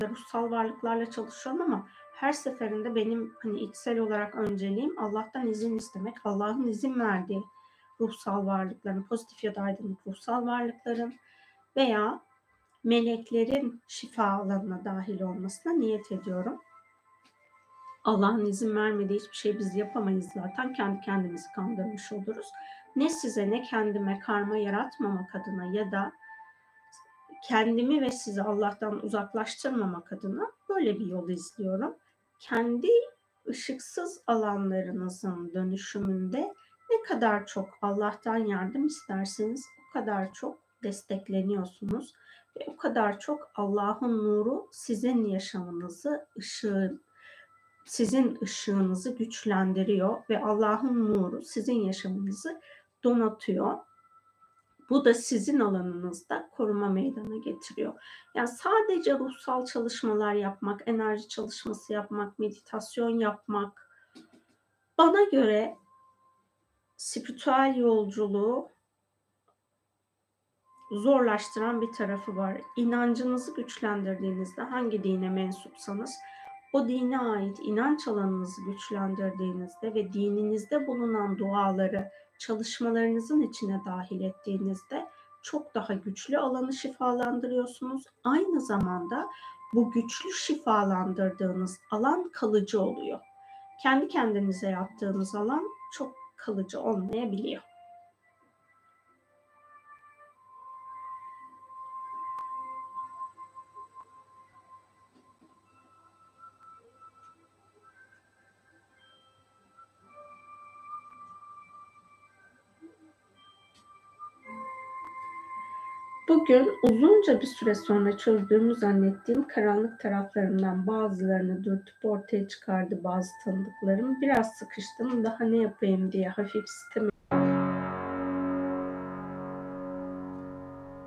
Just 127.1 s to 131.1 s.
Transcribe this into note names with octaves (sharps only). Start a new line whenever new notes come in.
F#1 F#2 C#3 F#3 C#4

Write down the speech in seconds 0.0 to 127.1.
da ruhsal varlıklarla çalışıyorum ama her seferinde benim hani içsel olarak önceliğim Allah'tan izin istemek, Allah'ın izin verdiği ruhsal varlıkların, pozitif ya da aydınlık ruhsal varlıkların veya meleklerin şifa alanına dahil olmasına niyet ediyorum. Allah'ın izin vermediği hiçbir şey biz yapamayız zaten. Kendi kendimizi kandırmış oluruz. Ne size ne kendime karma yaratmamak adına ya da kendimi ve sizi Allah'tan uzaklaştırmamak adına böyle bir yol izliyorum. Kendi ışıksız alanlarınızın dönüşümünde ne kadar çok Allah'tan yardım isterseniz o kadar çok destekleniyorsunuz ve o kadar çok Allah'ın nuru sizin yaşamınızı ışığın sizin ışığınızı güçlendiriyor ve Allah'ın nuru sizin yaşamınızı donatıyor. Bu da sizin alanınızda koruma meydana getiriyor. Yani sadece ruhsal çalışmalar yapmak, enerji çalışması yapmak, meditasyon yapmak bana göre spiritüel yolculuğu zorlaştıran bir tarafı var. İnancınızı güçlendirdiğinizde hangi dine mensupsanız o dine ait inanç alanınızı güçlendirdiğinizde ve dininizde bulunan duaları çalışmalarınızın içine dahil ettiğinizde çok daha güçlü alanı şifalandırıyorsunuz. Aynı zamanda bu güçlü şifalandırdığınız alan kalıcı oluyor. Kendi kendinize yaptığınız alan çok kalıcı olmayabiliyor. Bugün uzunca bir süre sonra çözdüğümü zannettiğim karanlık taraflarımdan bazılarını dürtüp ortaya çıkardı bazı tanıdıklarım. Biraz sıkıştım, daha ne yapayım diye hafif sitem